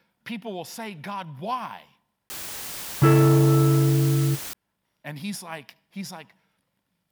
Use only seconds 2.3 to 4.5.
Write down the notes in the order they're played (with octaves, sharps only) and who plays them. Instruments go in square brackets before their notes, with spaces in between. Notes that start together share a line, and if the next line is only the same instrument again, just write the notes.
[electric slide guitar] C#3 E4 A4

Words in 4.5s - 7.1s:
And he's like, he's like,